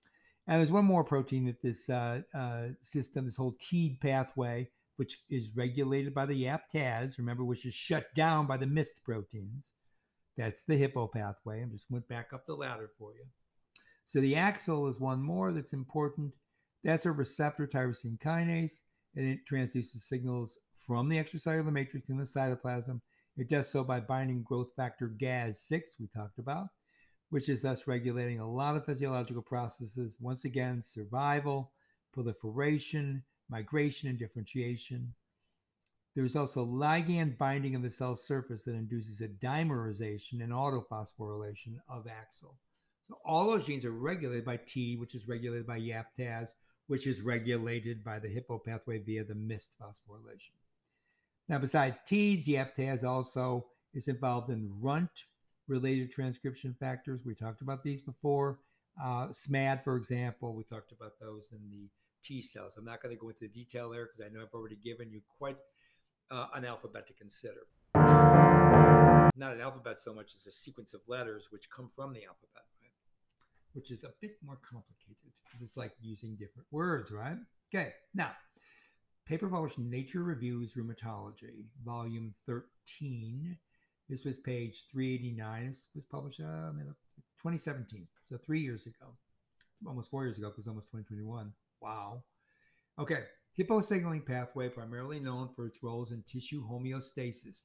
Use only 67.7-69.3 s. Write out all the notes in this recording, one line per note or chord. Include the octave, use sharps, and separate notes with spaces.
D#2 D3 F3 A#3
D#2 D3 F3 A#3
D#2 D3 F3 A#3
D3 F3 A#3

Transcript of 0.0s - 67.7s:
And there's one more protein that this uh, uh, system, this whole TEAD pathway, which is regulated by the YAP-TAZ, remember, which is shut down by the MIST proteins. That's the hippo pathway. I just went back up the ladder for you. So the AXL is one more that's important. That's a receptor tyrosine kinase, and it transduces signals from the extracellular matrix in the cytoplasm. It does so by binding growth factor GAS6, we talked about, which is thus regulating a lot of physiological processes. Once again, survival, proliferation, migration, and differentiation. There's also ligand binding of the cell surface that induces a dimerization and autophosphorylation of AXL. So all those genes are regulated by T, which is regulated by YAP-TAZ, which is regulated by the hippo pathway via the MIST phosphorylation. Now, besides TEADS, YAP-TAZ also is involved in RUNT related transcription factors. We talked about these before. Uh, SMAD, for example, we talked about those in the T cells. I'm not going to go into the detail there because I know I've already given you quite uh, an alphabet to consider.